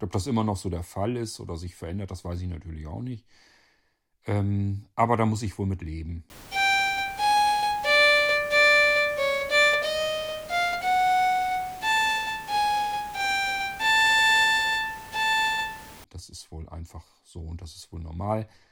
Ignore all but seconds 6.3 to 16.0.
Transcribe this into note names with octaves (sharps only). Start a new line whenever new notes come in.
G5
G#5
D5
D5
C#5
D5
D#5
F5
F#5
A5
G#5
G5
A5
A5